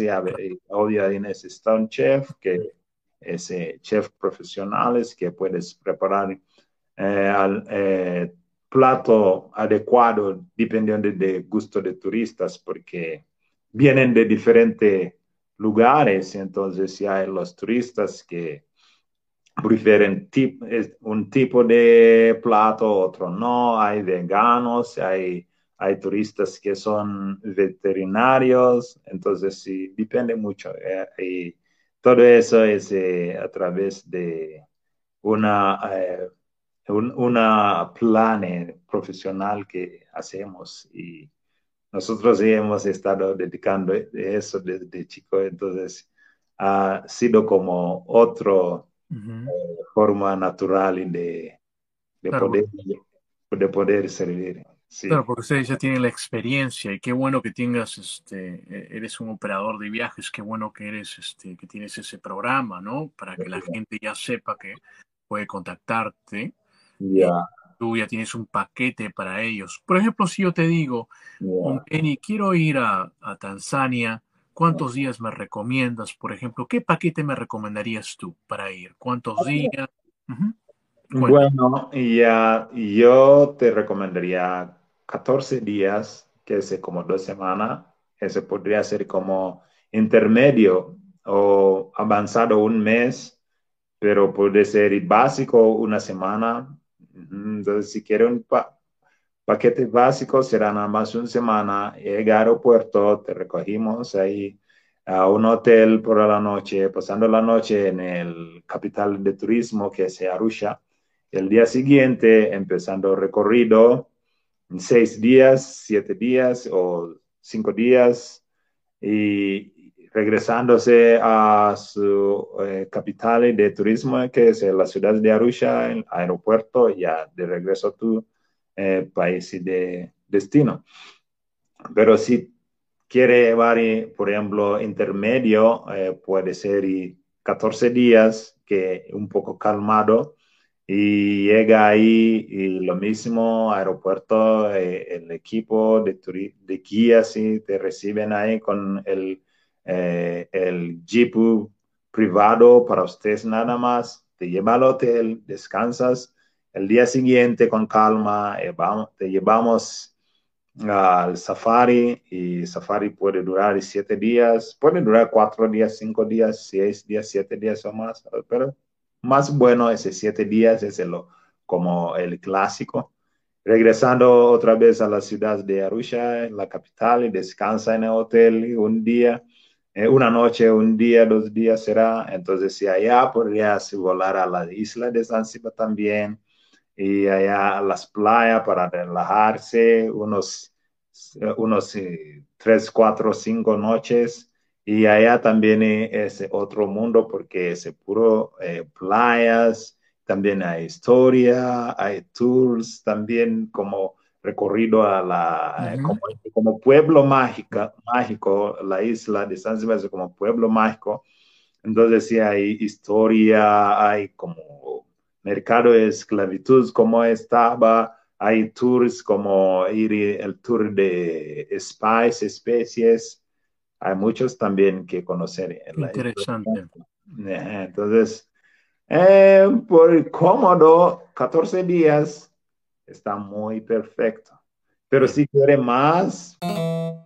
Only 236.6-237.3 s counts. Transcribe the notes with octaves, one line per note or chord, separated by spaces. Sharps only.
F3
G#3
E3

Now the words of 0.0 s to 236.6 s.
y, obvio necesita un chef que es chef profesionales que puedes preparar al plato adecuado dependiendo del gusto de turistas, porque vienen de diferentes lugares, entonces si hay los turistas que prefieren un tipo de plato, otro no, hay veganos, hay, hay turistas que son veterinarios, entonces sí, depende mucho. Eh, y todo eso es eh, a través de una... Eh, un, una plan profesional que hacemos y nosotros sí hemos estado dedicando eso desde chico, entonces ha sido como otra eh, forma natural de, de, poder, de poder servir. Claro, porque ustedes ya tienen la experiencia y qué bueno que tengas, este, e, eres un operador de viajes, qué bueno que eres, este, que tienes ese programa, ¿no? Para que la gente ya sepa que puede contactarte ya. Tú ya tienes un paquete para ellos. Por ejemplo, si yo te digo, Penny, quiero ir a, Tanzania, ¿cuántos días me recomiendas? Por ejemplo, ¿qué paquete me recomendarías tú para ir? ¿Cuántos días? Bueno, ya, yo te recomendaría 14 días, que es como dos semanas. Ese podría ser como intermedio o avanzado un mes, pero puede ser básico una semana entonces, si quiere un paquete básico, será nada más una semana. Llega al aeropuerto, te recogimos ahí a un hotel por la noche, pasando la noche en el capital de turismo que es Arusha. El día siguiente, empezando recorrido, en seis días, siete días o cinco días, y regresándose a su eh, capital de turismo, que es la ciudad de Arusha, el aeropuerto, ya de regreso tu eh, país de destino. Pero si quiere llevar, por ejemplo, intermedio, eh, puede ser 14 días, que un poco calmado, y llega ahí y lo mismo, aeropuerto, el equipo de, de guías y te reciben ahí con el eh, el jeep privado para ustedes nada más, te lleva al hotel, descansas, el día siguiente con calma, eh, te llevamos al safari y safari puede durar siete días, puede durar cuatro días, cinco días, seis días, siete días o más, pero más bueno ese siete días es el, como el clásico. Regresando otra vez a la ciudad de Arusha, la capital, y descansa en el hotel un día eh, una noche, un día, dos días será. Entonces, si allá podrías volar a la isla de Zanzibar también y allá a las playas para relajarse unos, unos eh, tres, cuatro, cinco noches. Y allá también es otro mundo porque es puro eh, playas, también hay historia, hay tours, también como recorrido a la, como, pueblo mágica, mágico, la isla de Zanzibar es como pueblo mágico. Entonces sí hay historia, hay como mercado de esclavitud, como estaba, hay tours como ir el tour de spice, especies, hay muchos también que conocer. Interesante. Entonces, eh, por cómodo, 14 días, está muy perfecto. Pero si quiere más,